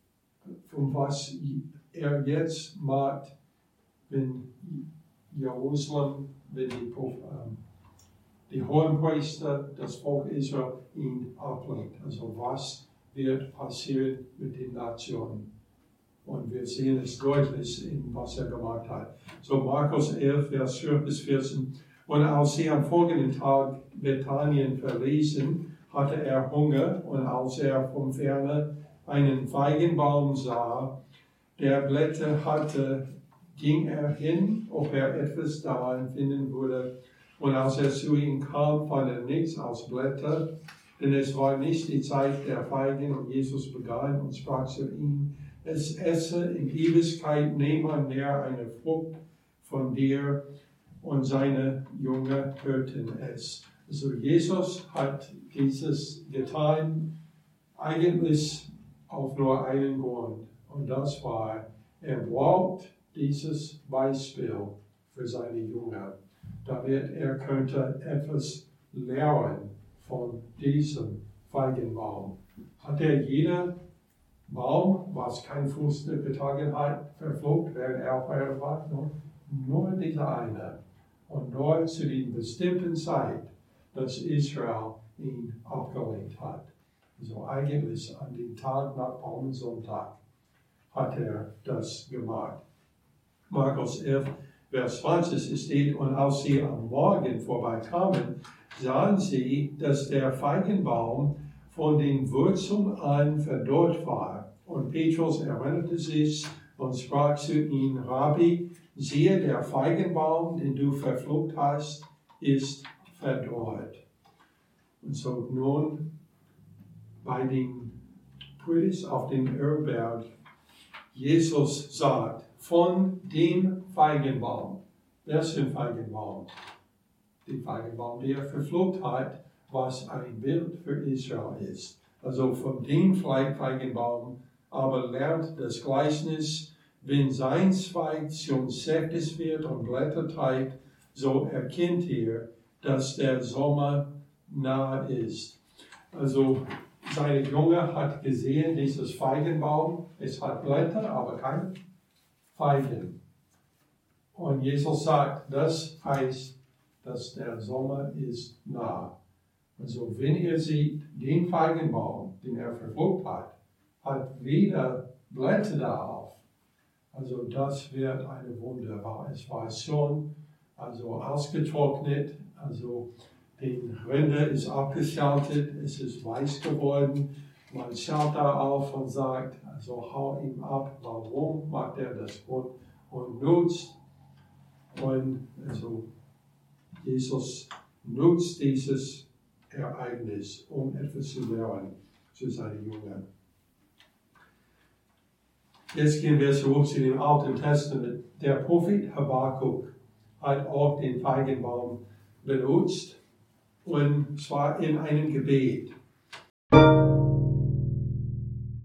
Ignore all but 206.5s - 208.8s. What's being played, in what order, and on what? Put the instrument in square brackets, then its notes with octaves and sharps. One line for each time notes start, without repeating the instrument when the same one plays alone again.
[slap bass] D#1 C#3 C#4 [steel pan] D#4 A#4 D6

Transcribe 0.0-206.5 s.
von was er jetzt macht, wenn Jerusalem, wenn die, ähm, die Hohenpriester, das Volk Israel ihn ablehnt. Also was wird passieren mit den Nationen. Und wir sehen es deutlich in was er gemacht hat. So Markus 11, Vers 12 bis 14. Und als sie am folgenden Tag Bethanien verließen, hatte er Hunger und als er vom Ferne einen Feigenbaum sah, der Blätter hatte, ging er hin, ob er etwas daran finden würde. Und als er zu ihm kam, fand er nichts als Blätter, denn es war nicht die Zeit der Feigen und Jesus begann und sprach zu ihm, es esse in Ewigkeit niemand mehr eine Frucht von dir und seine Jünger hörten es. Also Jesus hat dieses getan eigentlich auf nur einen Grund und das war, er braucht dieses Beispiel für seine Jünger, damit er könnte etwas lernen von diesem Feigenbaum. Hat er jeder Baum, was kein Fuß getragen hat, verflucht, während er auf Erde war? Nur, nur dieser eine. Und nur zu der bestimmten Zeit, dass Israel ihn abgelehnt hat. Also eigentlich an dem Tag nach Palmensonntag hat er das gemacht. Markus 11, Vers 20 steht, und als sie am Morgen vorbeikamen, sahen sie, dass der Feigenbaum von den Wurzeln an verdorrt war. Und Petrus erinnerte sich und sprach zu ihm, Rabbi, siehe, der Feigenbaum, den du verflucht hast, ist verdorrt. Und so nun bei den Predigt auf dem Ölberg, Jesus sagt, von dem Feigenbaum, welchen Feigenbaum? die Feigenbaum, die er verflucht hat, was ein Bild für Israel ist. Also von dem Feigenbaum aber lernt das Gleichnis, wenn sein Zweig schon sättig wird und Blätter treibt, so erkennt ihr, dass der Sommer nahe ist. Also seine Junge hat gesehen, dieses Feigenbaum, es hat Blätter, aber keine Feigen. Und Jesus sagt, das heißt, dass der Sommer ist nah. Also wenn ihr seht, den Feigenbaum, den er verflucht hat, hat weder Blätter darauf. Also das wird eine Wunder, es war schon also ausgetrocknet, also die Rinde ist abgeschaltet, es ist weiß geworden. Man schaut da auf und sagt, also hau ihm ab, warum macht er das und, und nutzt. Und also Jesus nutzt dieses Ereignis, um etwas zu lernen zu seinen Jüngern. Jetzt gehen wir zurück zu dem Alten Testament. Der Prophet Habakkuk hat auch den Feigenbaum benutzt, und zwar in einem Gebet.